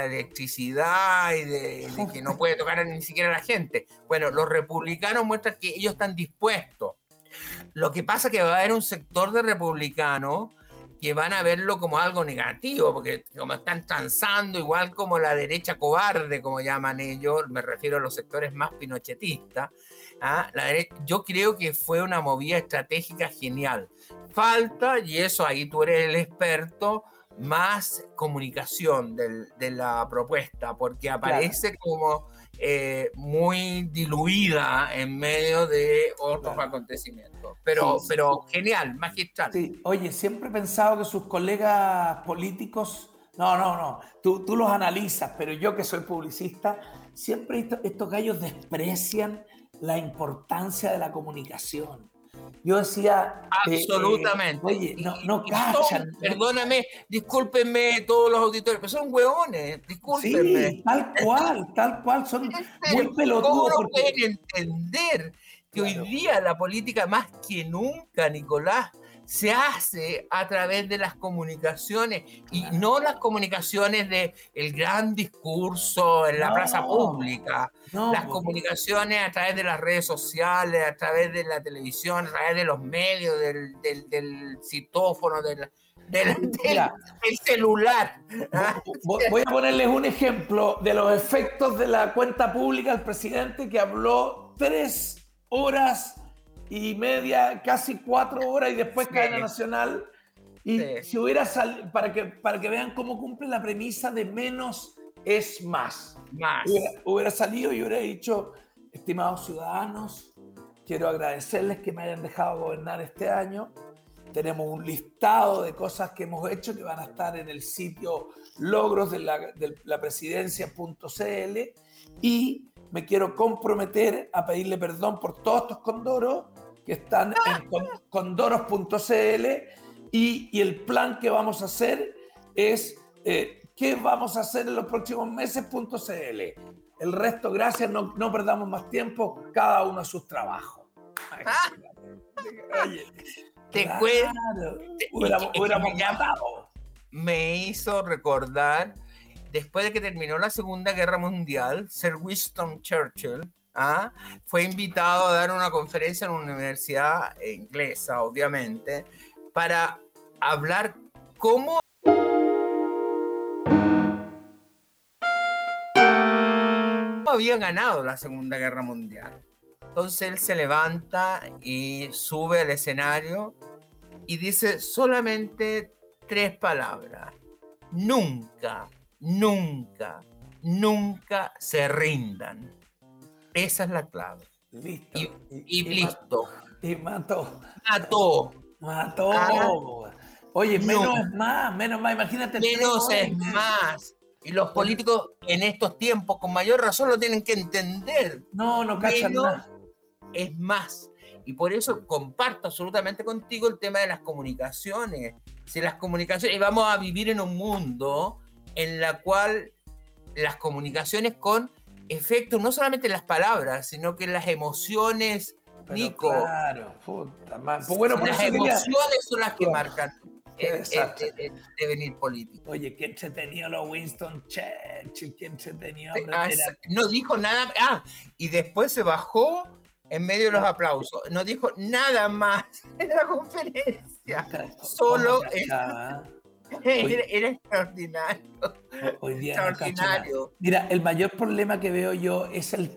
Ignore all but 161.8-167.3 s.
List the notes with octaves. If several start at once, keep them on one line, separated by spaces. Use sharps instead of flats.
D#4 F4 G#4 A#4 F5
E2 G#2
F5
A3 A#3 G4 F#5